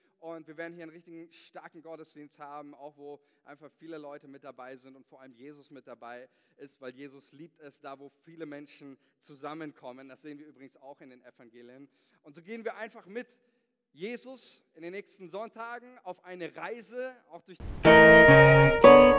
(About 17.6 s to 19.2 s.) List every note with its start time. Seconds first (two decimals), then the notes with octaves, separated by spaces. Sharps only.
17.85 E3 A3 D#4 A#4 D#5
18.28 C#3 C4 C#4
18.84 D3 B3 C#5